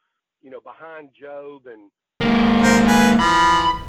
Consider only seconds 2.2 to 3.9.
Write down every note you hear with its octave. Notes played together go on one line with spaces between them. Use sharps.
G#3 A#3
A#4 C5
B4 G#5
E3 F3 B5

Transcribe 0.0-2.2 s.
You know, behind Jobe and